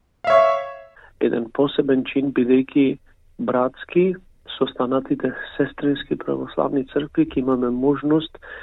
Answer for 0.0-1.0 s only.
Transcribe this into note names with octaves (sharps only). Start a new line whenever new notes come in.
C#5 E5 F5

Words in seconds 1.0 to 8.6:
еден посебен чин, бидејќи братски, со останатите сестрински православни цркви, ќе имаме можност